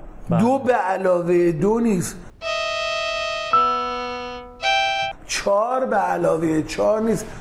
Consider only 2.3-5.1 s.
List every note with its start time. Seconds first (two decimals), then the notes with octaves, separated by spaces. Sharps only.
2.43 D#5 E5
3.53 B3 E6
4.61 E5 G5